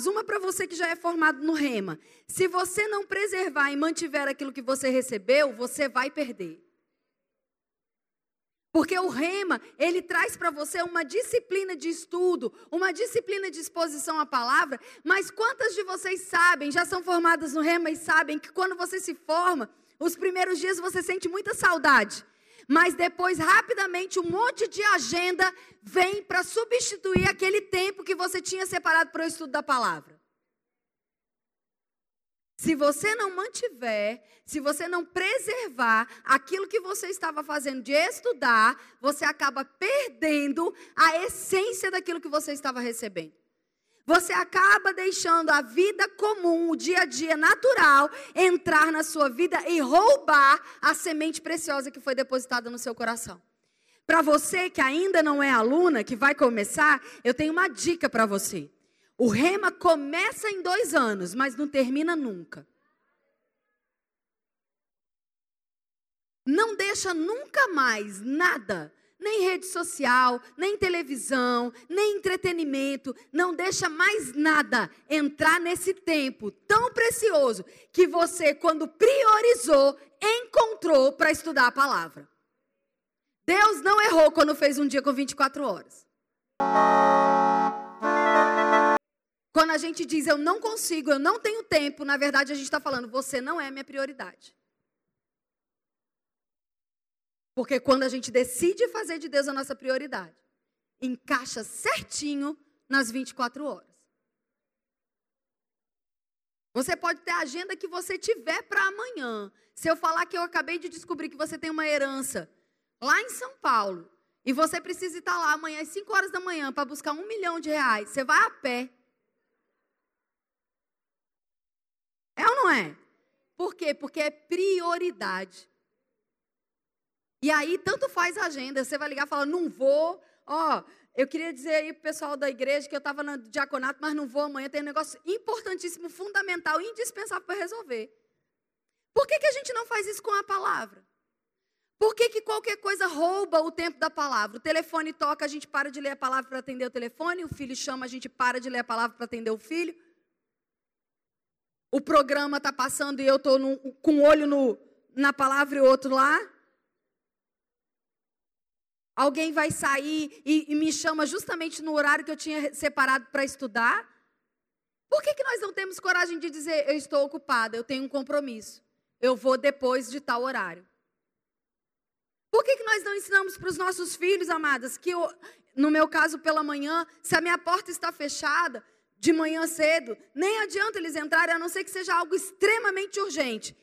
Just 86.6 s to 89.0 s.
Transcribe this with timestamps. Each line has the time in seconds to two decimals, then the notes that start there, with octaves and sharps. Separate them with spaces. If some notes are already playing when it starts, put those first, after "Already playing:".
Already playing: F#3 A3 C#4
86.75 D#5
88.02 A3 D4 F4
88.16 F5
88.25 E5
88.35 D#5
88.44 D5
88.57 E5
88.72 E5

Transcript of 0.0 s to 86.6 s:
Uma para você que já é formado no rema. Se você não preservar e mantiver aquilo que você recebeu, você vai perder. Porque o rema, ele traz para você uma disciplina de estudo, uma disciplina de exposição à palavra. Mas quantas de vocês sabem, já são formadas no rema e sabem que quando você se forma, os primeiros dias você sente muita saudade mas depois rapidamente um monte de agenda vem para substituir aquele tempo que você tinha separado para o estudo da palavra. Se você não mantiver, se você não preservar aquilo que você estava fazendo de estudar, você acaba perdendo a essência daquilo que você estava recebendo. Você acaba deixando a vida comum, o dia a dia natural, entrar na sua vida e roubar a semente preciosa que foi depositada no seu coração. Para você que ainda não é aluna, que vai começar, eu tenho uma dica para você. O rema começa em dois anos, mas não termina nunca. Não deixa nunca mais nada nem rede social, nem televisão, nem entretenimento, não deixa mais nada entrar nesse tempo tão precioso que você, quando priorizou, encontrou para estudar a palavra. Deus não errou quando fez um dia com 24 horas.